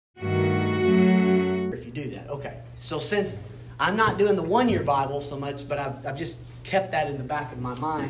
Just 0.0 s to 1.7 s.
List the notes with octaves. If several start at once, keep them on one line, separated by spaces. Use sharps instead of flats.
G2 D#3 A3 F#4
F#2 F#3 A3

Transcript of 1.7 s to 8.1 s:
if you do that. Okay. So since I'm not doing the one year Bible so much, but I've, I've just kept that in the back of my mind.